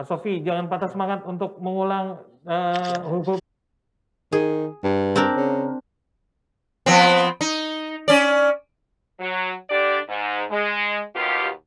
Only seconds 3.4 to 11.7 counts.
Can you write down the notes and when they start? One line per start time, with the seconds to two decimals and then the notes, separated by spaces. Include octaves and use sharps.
4.32 D#3 G#4
4.84 G2
5.16 C4 D4 A#4
5.36 C#3
6.86 F3 B3 C4
7.41 D#4
8.08 C#4 D5
9.19 F#3
9.70 D3 D4 G4 D5
10.09 G#2
10.50 G#3
11.15 D#2 B2 B3 F4 G4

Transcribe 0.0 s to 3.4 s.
Sofi jangan patah semangat untuk mengulang eh, huruf